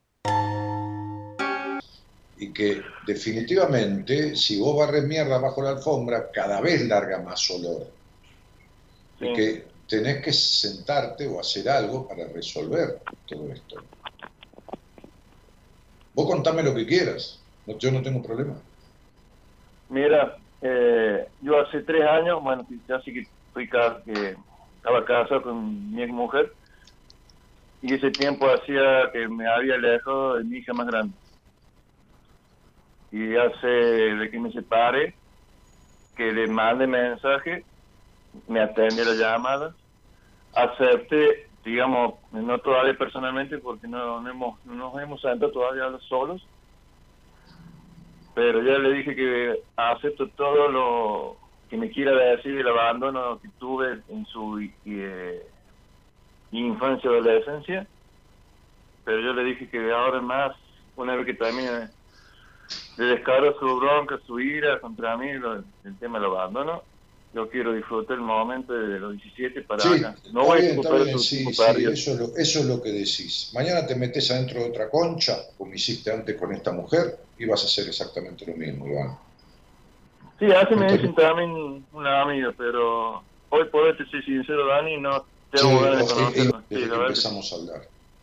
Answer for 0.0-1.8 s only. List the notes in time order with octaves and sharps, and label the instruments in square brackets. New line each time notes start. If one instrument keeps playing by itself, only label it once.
[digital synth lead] G#2 [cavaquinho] A5 A#5
[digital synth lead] C#4 [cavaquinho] G4 C#5